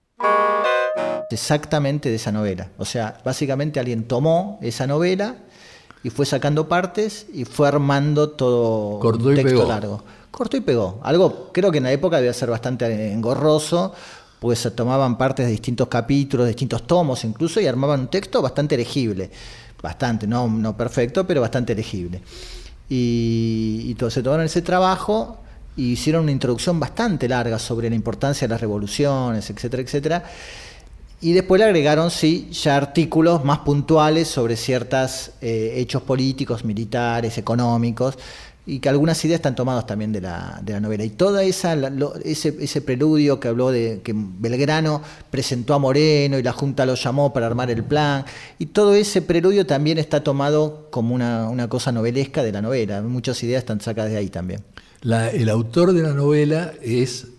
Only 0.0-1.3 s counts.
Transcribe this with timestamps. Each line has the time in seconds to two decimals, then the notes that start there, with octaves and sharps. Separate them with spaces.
0.20 G3 G#3 A#3 B5 C#6
0.64 F#4 B4 C5 D#5
0.96 A#2 D#3 F#3